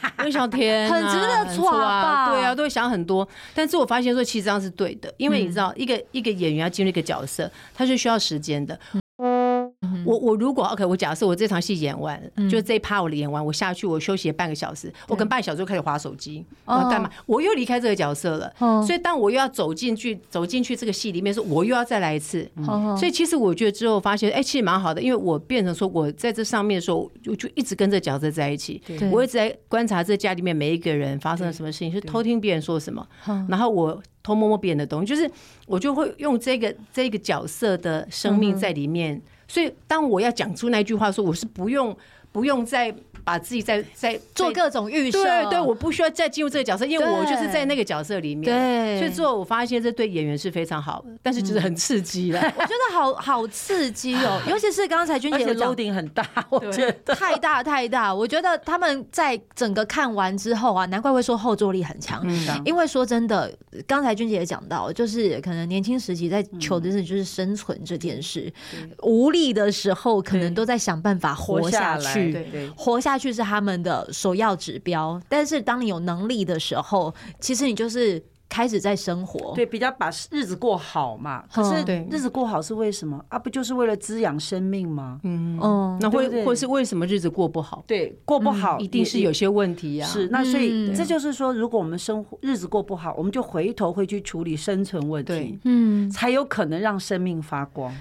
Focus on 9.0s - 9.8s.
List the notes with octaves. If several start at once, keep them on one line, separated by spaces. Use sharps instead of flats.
B3